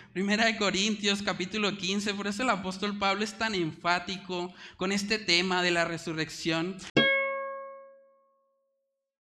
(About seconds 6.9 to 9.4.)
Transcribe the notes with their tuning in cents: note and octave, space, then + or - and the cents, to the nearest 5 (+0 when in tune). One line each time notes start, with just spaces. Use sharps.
C#5 -25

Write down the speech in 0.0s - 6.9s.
Primera de Corintios capítulo 15, por eso el apóstol Pablo es tan enfático con este tema de la resurrección.